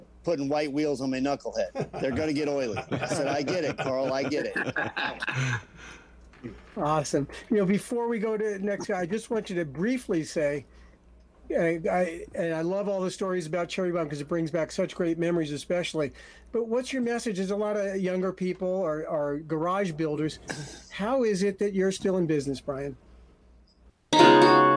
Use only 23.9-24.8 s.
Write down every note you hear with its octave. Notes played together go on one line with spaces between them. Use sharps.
D#4
C#3 G#3 B3 F4
F#4